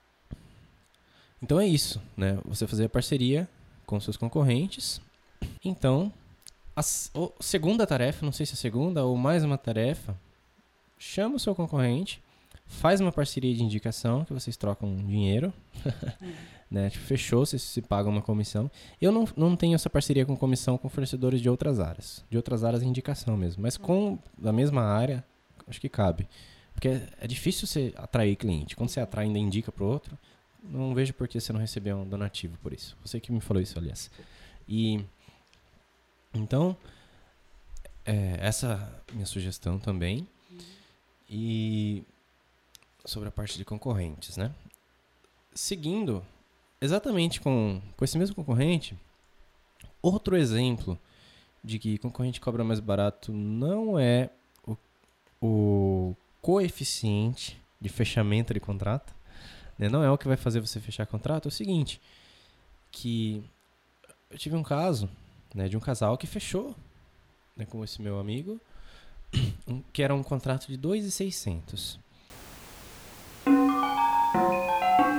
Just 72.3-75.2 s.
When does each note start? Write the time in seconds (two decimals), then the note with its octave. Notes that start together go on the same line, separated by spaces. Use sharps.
73.47 C#4
73.69 D6
73.83 G#5
73.97 A#5
74.13 A#5
74.34 G3
74.52 D#7
74.68 A5
74.82 F#5
74.99 D4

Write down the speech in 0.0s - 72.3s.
então é isso, né? Você fazer a parceria com seus concorrentes. Então, a, segunda tarefa, não sei se é a segunda ou mais uma tarefa, chama o seu concorrente, faz uma parceria de indicação que vocês trocam dinheiro. né? Tipo, fechou, você se paga uma comissão. Eu não, não tenho essa parceria com comissão com fornecedores de outras áreas. De outras áreas de indicação mesmo. Mas com da mesma área, acho que cabe. Porque é, difícil você atrair cliente. Quando você atrai ainda indica para outro, não vejo por que você não receber um donativo por isso. Você que me falou isso, aliás. E então é, essa minha sugestão também. E sobre a parte de concorrentes, né? Seguindo exatamente com, com esse mesmo concorrente, outro exemplo de que concorrente cobra mais barato não é o, o coeficiente de fechamento de contrato, né? não é o que vai fazer você fechar contrato, é o seguinte, que eu tive um caso né, de um casal que fechou né, com esse meu amigo, que era um contrato de 2,600.